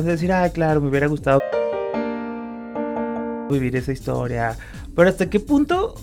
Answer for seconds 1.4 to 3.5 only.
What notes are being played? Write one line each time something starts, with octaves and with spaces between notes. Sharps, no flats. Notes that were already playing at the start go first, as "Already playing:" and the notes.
Already playing: C5 D5 D#5 F5
A#4 D5
G4 A#4
A#3 D4
A#3 D4
A#3 D4
A#3 D4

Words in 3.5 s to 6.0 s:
vivir esa historia. Pero hasta qué punto